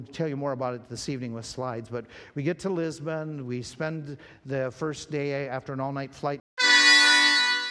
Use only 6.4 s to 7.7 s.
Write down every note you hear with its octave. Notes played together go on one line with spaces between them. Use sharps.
B3 D4 F#4 B4
B4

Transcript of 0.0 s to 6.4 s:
tell you more about it this evening with slides, but we get to Lisbon. We spend the first day after an all night flight